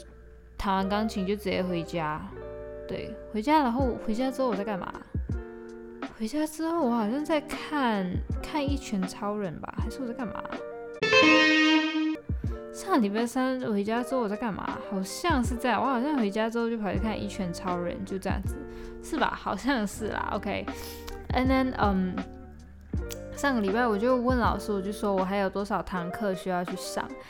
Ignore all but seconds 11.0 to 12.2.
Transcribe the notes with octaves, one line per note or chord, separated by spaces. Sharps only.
A4
C5
D#4